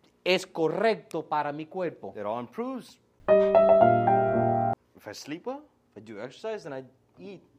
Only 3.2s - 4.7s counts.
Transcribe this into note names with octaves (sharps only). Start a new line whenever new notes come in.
G3 D#5
G3 E5
E5
A#2 F5
G3 G5
A#2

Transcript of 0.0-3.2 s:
es correcto para mi cuerpo. it all improves.